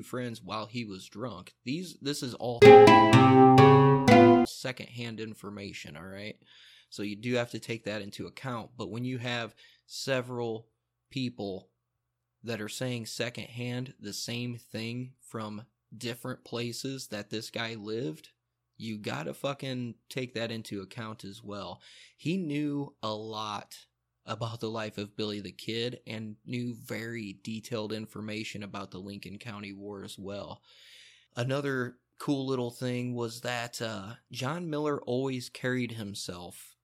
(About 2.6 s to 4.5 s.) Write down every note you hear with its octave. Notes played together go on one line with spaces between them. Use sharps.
C4 G#4
E4
C3
C#3
B3 F4